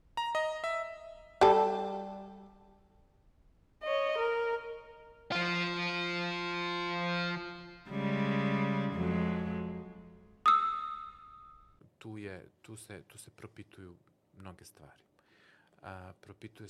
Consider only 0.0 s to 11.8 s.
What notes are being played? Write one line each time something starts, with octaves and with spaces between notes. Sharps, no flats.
A#5
D#5
E5
G3 A4
C#5 D#5
A#4
F3 F4
C#3 G3 G#3
F2 F#3 G#3
D#6 E6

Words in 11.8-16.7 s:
tu, je, tu, se, tu se propituju mnoge stvari. A, propituje